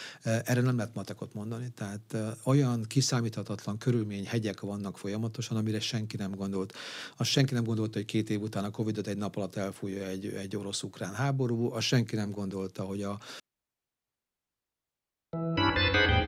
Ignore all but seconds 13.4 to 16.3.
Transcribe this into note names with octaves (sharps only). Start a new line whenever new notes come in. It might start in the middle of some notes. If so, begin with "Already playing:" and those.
E3
G2 C#4 D4 E4 B5
F#2 B4 C5 A6
D4 D#4 G#4 C5 F#5 B5
D#2 G#2 G5